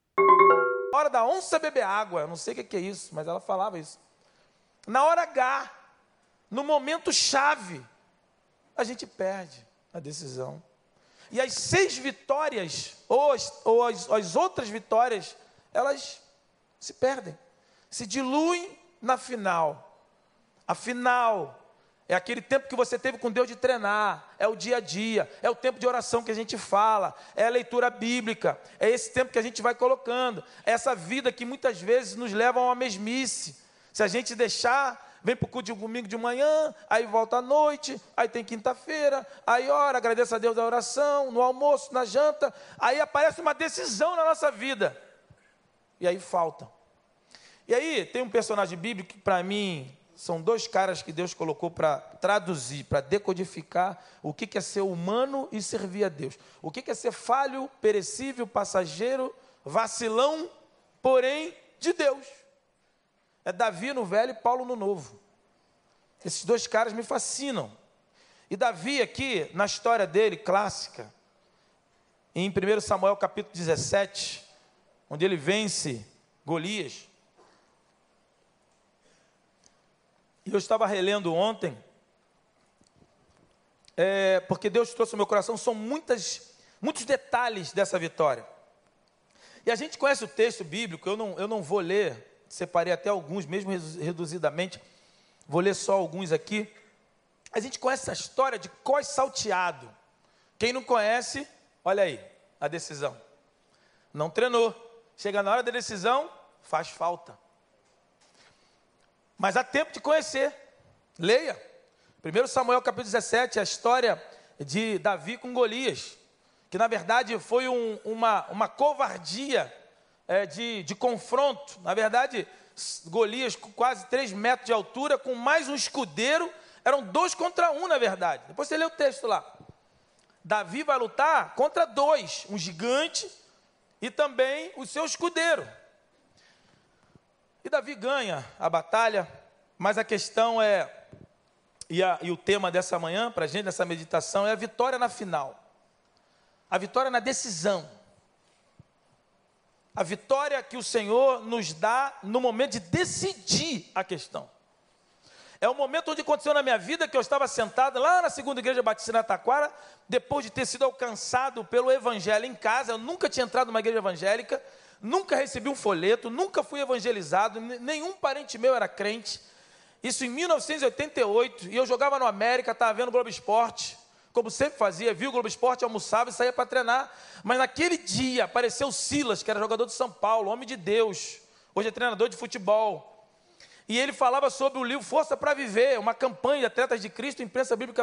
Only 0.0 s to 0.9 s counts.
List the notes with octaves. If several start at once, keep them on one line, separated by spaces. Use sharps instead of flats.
G4
F#4
G4
B4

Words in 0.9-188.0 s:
hora da onça beber água, eu não sei o que é isso, mas ela falava isso. Na hora H, no momento chave, a gente perde a decisão. E as seis vitórias, ou as, ou as, as outras vitórias, elas se perdem, se diluem na final. A final é aquele tempo que você teve com Deus de treinar, é o dia a dia, é o tempo de oração que a gente fala, é a leitura bíblica, é esse tempo que a gente vai colocando, é essa vida que muitas vezes nos leva a uma mesmice. Se a gente deixar vem para o culto de domingo de manhã, aí volta à noite, aí tem quinta-feira, aí ora, agradeça a Deus da oração, no almoço, na janta, aí aparece uma decisão na nossa vida. E aí falta. E aí tem um personagem bíblico que para mim são dois caras que Deus colocou para traduzir, para decodificar o que é ser humano e servir a Deus. O que é ser falho, perecível, passageiro, vacilão, porém de Deus. É Davi no velho e Paulo no novo. Esses dois caras me fascinam. E Davi, aqui, na história dele, clássica, em 1 Samuel capítulo 17, onde ele vence Golias. E eu estava relendo ontem, é, porque Deus trouxe ao meu coração, são muitas, muitos detalhes dessa vitória. E a gente conhece o texto bíblico, eu não, eu não vou ler separei até alguns, mesmo reduzidamente, vou ler só alguns aqui. A gente conhece a história de Cós salteado. Quem não conhece, olha aí, a decisão. Não treinou. Chega na hora da decisão, faz falta. Mas há tempo de conhecer. Leia. 1 Samuel capítulo 17, a história de Davi com Golias. Que na verdade foi um, uma, uma covardia é, de, de confronto. Na verdade, Golias com quase 3 metros de altura, com mais um escudeiro, eram dois contra um, na verdade. Depois você lê o texto lá. Davi vai lutar contra dois, um gigante e também o seu escudeiro. E Davi ganha a batalha, mas a questão é, e, a, e o tema dessa manhã, para a gente, nessa meditação, é a vitória na final. A vitória na decisão. A vitória que o Senhor nos dá no momento de decidir a questão. É o momento onde aconteceu na minha vida que eu estava sentado lá na segunda igreja batista na Taquara, depois de ter sido alcançado pelo evangelho em casa, eu nunca tinha entrado numa igreja evangélica, nunca recebi um folheto, nunca fui evangelizado, nenhum parente meu era crente. Isso em 1988, e eu jogava no América, estava vendo o Globo Esporte, como sempre fazia, viu o Globo Esporte, almoçava e saía para treinar. Mas naquele dia apareceu Silas, que era jogador de São Paulo, homem de Deus, hoje é treinador de futebol. E ele falava sobre o livro Força para Viver, uma campanha de atletas de Cristo, imprensa bíblica